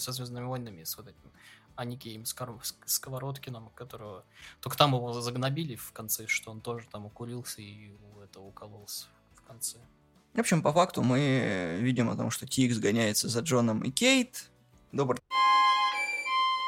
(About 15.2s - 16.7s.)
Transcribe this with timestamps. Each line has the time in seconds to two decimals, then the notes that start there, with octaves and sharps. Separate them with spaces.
15.33 G#5 C6
15.94 D7
16.28 C6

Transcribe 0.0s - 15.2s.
со Звездными войнами, с вот этим Аникеем Скор- Ск- Сковородкиным, которого... Только там его загнобили в конце, что он тоже там укурился и у этого укололся в конце. В общем, по факту мы видим о том, что Тикс гоняется за Джоном и Кейт. Добрый